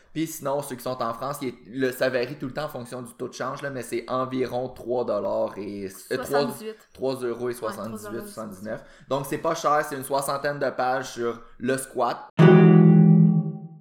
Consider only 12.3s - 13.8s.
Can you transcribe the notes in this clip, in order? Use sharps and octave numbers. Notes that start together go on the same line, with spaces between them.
D#3 E3 F#3 G#3 F#4 G4